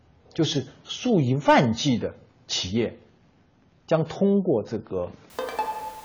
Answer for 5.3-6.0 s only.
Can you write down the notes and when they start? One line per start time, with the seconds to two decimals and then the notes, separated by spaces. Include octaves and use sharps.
5.39 C5
5.49 G5
5.59 A5